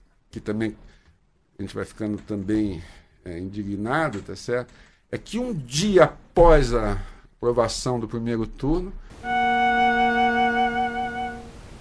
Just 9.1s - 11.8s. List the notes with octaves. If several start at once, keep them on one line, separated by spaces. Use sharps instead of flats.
A#3 F#5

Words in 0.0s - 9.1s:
que também a gente vai ficando também é, indignado, tá certo? É que um dia após a aprovação do primeiro turno,